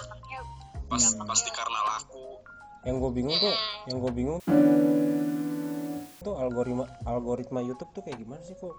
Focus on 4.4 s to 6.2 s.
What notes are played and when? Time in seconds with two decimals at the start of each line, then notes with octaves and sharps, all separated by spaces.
4.47 D3 E3 B3 C#4 D4